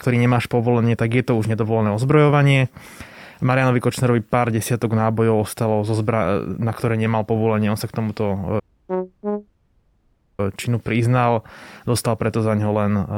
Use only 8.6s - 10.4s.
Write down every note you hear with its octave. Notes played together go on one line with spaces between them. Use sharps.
F#3
G#3